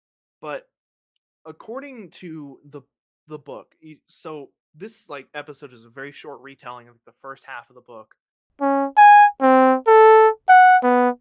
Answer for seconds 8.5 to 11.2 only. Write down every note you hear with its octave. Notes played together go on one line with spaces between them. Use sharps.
C#4
G#5
C4
A4
F#5
B3